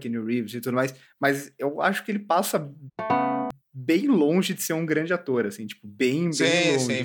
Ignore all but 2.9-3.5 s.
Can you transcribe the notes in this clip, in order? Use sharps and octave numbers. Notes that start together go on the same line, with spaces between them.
A3
C#3 B3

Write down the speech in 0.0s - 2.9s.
Kenny Reeves e tudo mais, mas eu acho que ele passa